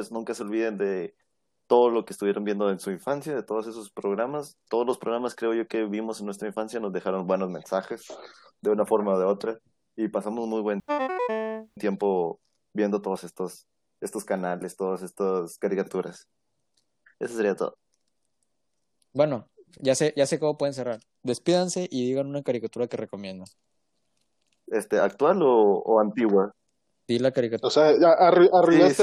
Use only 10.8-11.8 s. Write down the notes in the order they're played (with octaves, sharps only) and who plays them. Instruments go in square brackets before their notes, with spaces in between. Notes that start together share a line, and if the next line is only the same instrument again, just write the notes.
[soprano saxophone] D4
C4
F#4
B4
A3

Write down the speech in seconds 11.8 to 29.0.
tiempo viendo todos estos estos canales, todas estas caricaturas. Eso sería todo. Bueno, Ya sé, ya sé cómo pueden cerrar. Despídanse y digan una caricatura que recomiendan. Este, ¿actual o, o antigua? Di la caricatura. O sea, ya arru- arruinaste